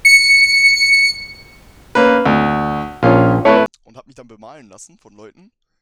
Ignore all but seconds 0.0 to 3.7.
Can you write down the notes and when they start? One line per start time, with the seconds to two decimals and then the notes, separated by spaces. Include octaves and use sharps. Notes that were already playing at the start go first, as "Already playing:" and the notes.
0.05 C#7
1.95 A#3 C#4 B4
2.26 D2
3.03 A#1 C#4 F4
3.45 A3 E4 B4 C#5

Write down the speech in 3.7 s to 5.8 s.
und habe mich dann bemalen lassen von Leuten.